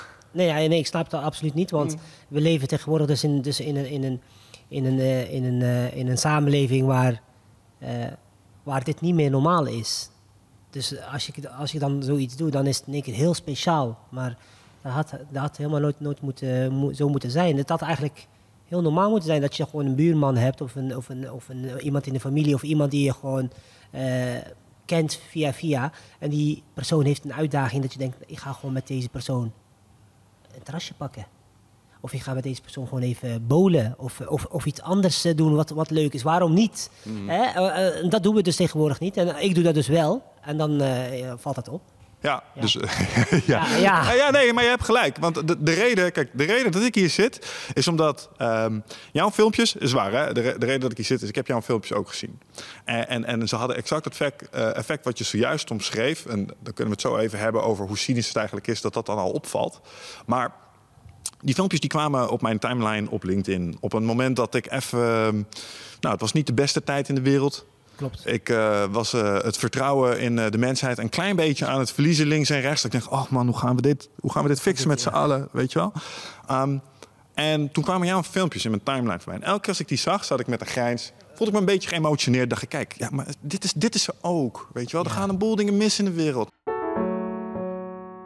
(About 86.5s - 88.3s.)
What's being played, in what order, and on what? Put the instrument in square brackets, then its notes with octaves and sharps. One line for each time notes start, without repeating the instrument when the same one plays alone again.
[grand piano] F#4 A4
E4 G#4
F#3 A3
F#3